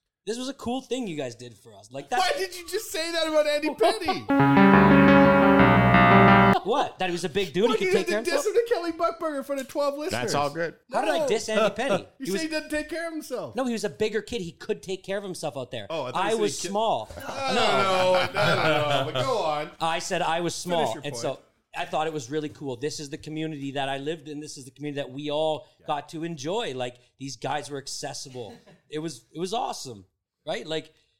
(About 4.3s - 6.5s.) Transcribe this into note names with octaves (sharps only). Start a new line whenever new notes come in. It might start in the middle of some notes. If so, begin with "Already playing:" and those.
Already playing: C#4
C#3
G3
D2
C#4
C#4
C#4
G3
B1
B1
B1
G3
G3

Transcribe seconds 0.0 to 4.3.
this was a cool thing you guys did for us. Like that. Why did you just say that about Andy Penny?